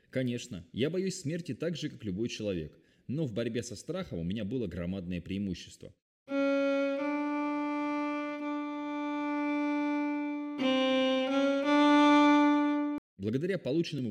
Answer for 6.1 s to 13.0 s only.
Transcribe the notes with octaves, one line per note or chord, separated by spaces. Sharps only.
C#4
D4
D4
C4
C#4
D4